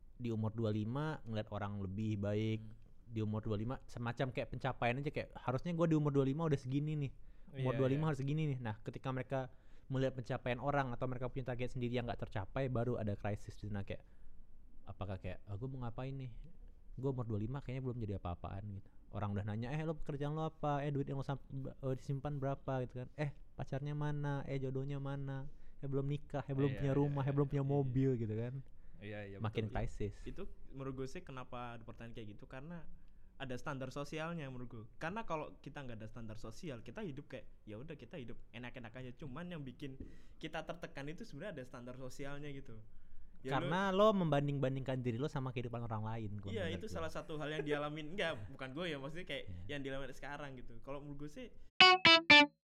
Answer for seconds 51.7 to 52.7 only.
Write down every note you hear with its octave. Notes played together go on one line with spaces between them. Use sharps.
F#4
E4
D4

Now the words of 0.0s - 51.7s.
di umur 25 ngeliat orang lebih baik Hmm. di umur 25 semacam kayak pencapaian aja kayak harusnya gue di umur 25 udah segini nih umur Iya, 25 iya. harus segini nih nah ketika mereka melihat pencapaian orang atau mereka punya target sendiri yang nggak tercapai baru ada krisis di sana kayak apakah kayak oh, gue mau ngapain nih gue umur 25 kayaknya belum jadi apa-apaan gitu. Orang udah nanya eh lo pekerjaan lo apa? Eh duit yang lo eh, disimpan berapa? Gitu kan. Eh pacarnya mana? Eh jodohnya mana? Eh belum nikah? Eh belum Iya, punya iya, rumah? eh iya, belum punya iya, mobil gitu kan. Iya iya makin betul. krisis. itu menurut gue sih kenapa ada pertanyaan kayak gitu karena ada standar sosialnya menurut gue karena kalau kita nggak ada standar sosial kita hidup kayak ya udah kita hidup enak-enak aja. Cuman yang bikin kita tertekan itu sebenarnya ada standar sosialnya gitu Ya karena lo membanding-bandingkan diri lo sama kehidupan orang lain gua iya itu gua. salah satu hal yang dialamin enggak bukan gue ya maksudnya kayak Iya. yang dialamin sekarang gitu kalau menurut gue sih